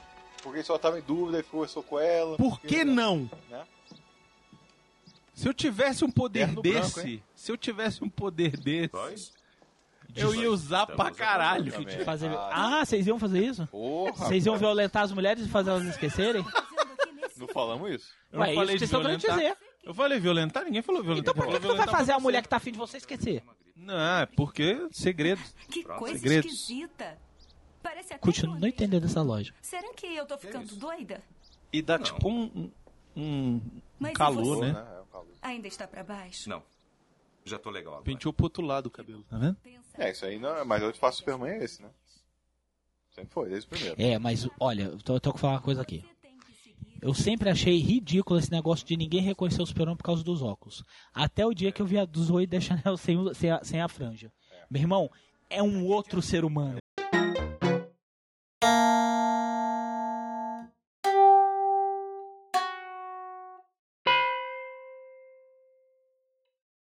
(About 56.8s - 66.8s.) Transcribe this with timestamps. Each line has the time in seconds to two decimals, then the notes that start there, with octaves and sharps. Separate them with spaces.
56.98 G4
57.13 F3 G#3 E4 F4 A#6
57.35 D#2 C5
57.62 C#3 F3 F#4 B4
58.62 A#3 E5 A5
61.04 G4
62.54 F#4
64.07 C5 B5